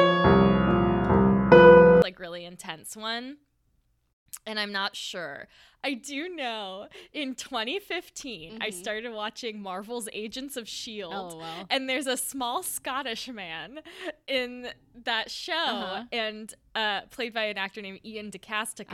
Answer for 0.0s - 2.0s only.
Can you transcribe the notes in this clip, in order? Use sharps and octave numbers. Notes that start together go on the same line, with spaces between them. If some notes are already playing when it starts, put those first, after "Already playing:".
Already playing: F3 C#5
C2
A#2
C2
F3 B4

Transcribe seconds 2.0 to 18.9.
like really intense one. And I'm not sure. I do know in 2015, I started watching Marvel's Agents of S.H.I.E.L.D. Oh, wow. And there's a small Scottish man in that show, Uh-huh. and uh, played by an actor named Iain De Caestecker.